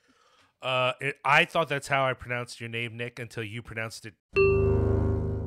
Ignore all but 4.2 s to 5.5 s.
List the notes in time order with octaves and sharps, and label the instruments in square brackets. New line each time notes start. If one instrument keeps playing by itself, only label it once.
[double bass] G#1 D#2 [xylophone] G4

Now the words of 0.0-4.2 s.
Uh, it, I thought that's how I pronounced your name, Nick, until you pronounced it